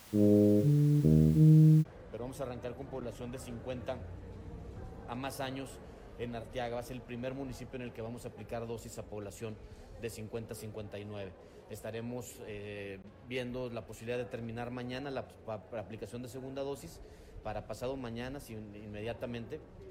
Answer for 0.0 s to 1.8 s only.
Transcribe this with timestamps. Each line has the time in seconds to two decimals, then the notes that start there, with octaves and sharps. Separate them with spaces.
0.14 G#2
0.63 D3
1.03 D#2
1.35 D#3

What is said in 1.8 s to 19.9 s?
pero vamos a arrancar con población de 50 a más años en Arteaga. Va a ser el primer municipio en el que vamos a aplicar dosis a población de 50 a 59. Estaremos eh, viendo la posibilidad de terminar mañana la, aplicación de segunda dosis para pasado mañana, si, inmediatamente,